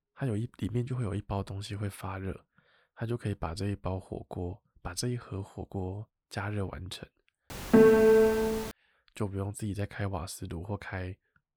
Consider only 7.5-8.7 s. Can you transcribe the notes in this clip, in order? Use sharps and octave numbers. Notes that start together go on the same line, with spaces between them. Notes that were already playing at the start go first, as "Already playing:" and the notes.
A3